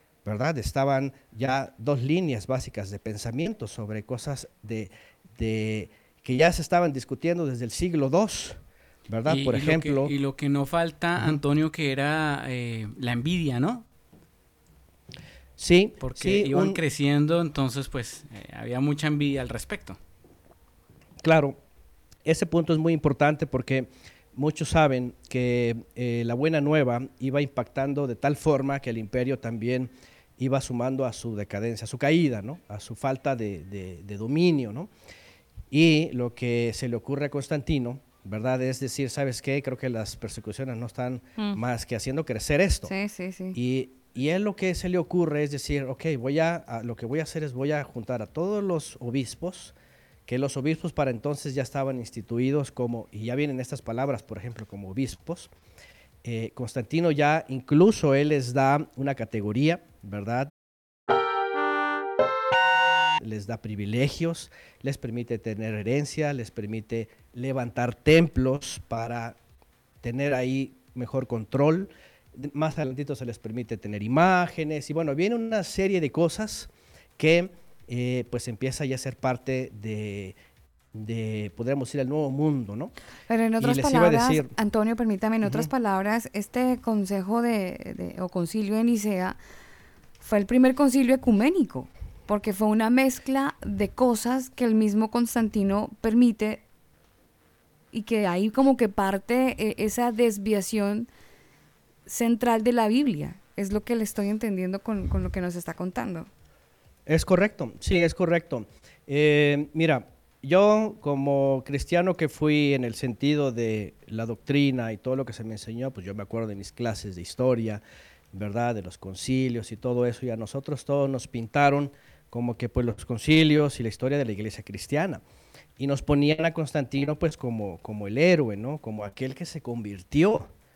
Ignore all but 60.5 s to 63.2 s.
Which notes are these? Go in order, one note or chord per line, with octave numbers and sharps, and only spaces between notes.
G4 A4 A#4 G5
D4
A4 C5
D#3 F#5 A#5